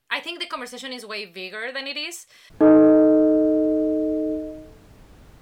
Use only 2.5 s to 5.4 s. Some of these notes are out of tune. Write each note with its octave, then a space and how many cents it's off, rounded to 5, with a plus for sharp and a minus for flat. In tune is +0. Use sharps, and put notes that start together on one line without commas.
D#4 +0 A4 +0 D#5 +0